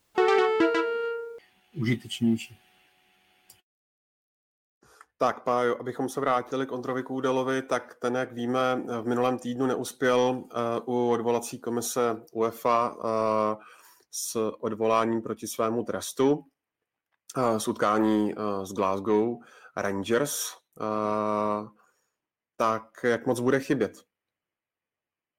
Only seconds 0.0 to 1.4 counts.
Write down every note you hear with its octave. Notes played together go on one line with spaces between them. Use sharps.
F#4 A4
G4
F#4
E4 A#4
E4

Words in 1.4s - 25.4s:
užitečnější. Tak, Pájo, abychom se vrátili k Ondrovi Kůdelovi, tak ten, jak víme, v minulém týdnu neuspěl uh, u odvolací komise UEFA uh, s odvoláním proti svému trestu z utkání z Glasgow Rangers. Tak jak moc bude chybět?